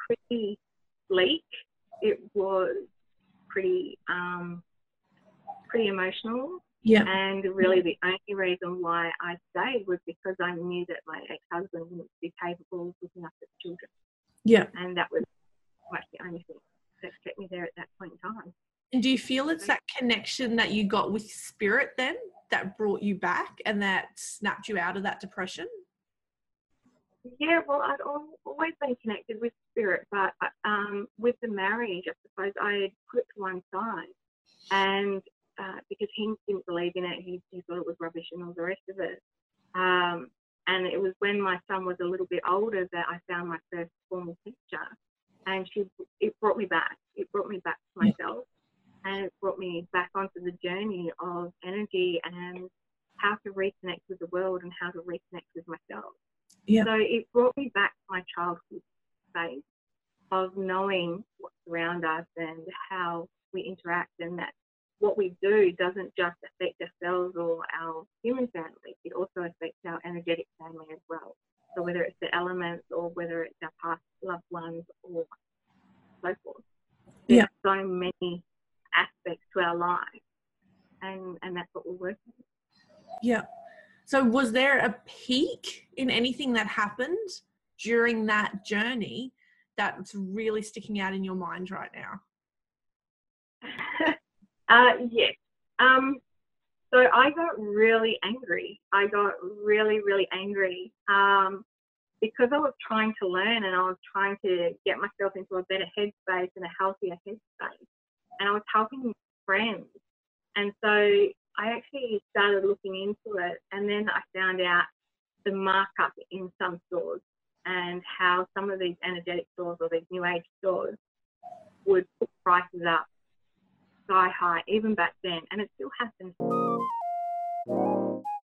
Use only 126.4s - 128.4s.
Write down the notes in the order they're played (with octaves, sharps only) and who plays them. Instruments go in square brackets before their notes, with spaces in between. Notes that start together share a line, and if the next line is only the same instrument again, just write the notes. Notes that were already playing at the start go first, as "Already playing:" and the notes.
Already playing: [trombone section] C#3 F3 A#3
[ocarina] D#6
D6
C6
A#5
F5
[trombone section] A#2 G3 C4 D#4 [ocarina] D#5
[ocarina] F#5
G#5
G#5